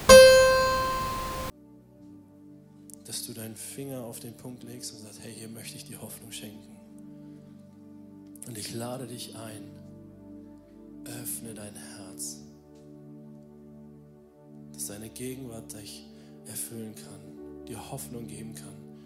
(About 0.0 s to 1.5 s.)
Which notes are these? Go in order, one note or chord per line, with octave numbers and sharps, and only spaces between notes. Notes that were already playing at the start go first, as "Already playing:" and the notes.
C5